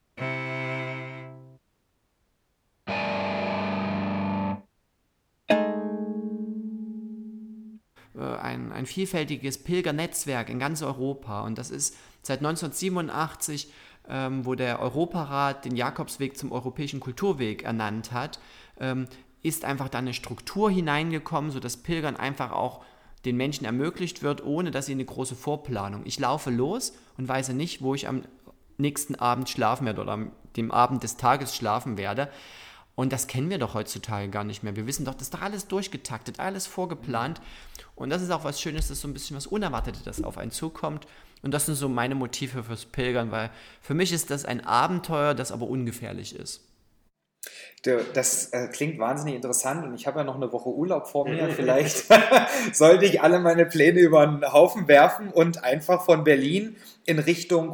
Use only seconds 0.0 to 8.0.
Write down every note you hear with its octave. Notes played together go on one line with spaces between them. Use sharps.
C3 E4
G2 G3 A3 A#4 D5 G#5
G#3 A3 D#4 G#4 D#5